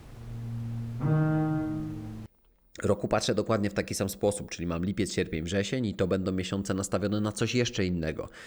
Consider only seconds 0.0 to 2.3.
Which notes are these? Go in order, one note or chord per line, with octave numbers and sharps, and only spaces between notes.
A#2
A2 D#3
A2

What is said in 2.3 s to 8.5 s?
roku patrzę dokładnie w taki sam sposób, czyli mam lipiec, sierpień, wrzesień i to będą miesiące nastawione na coś jeszcze innego.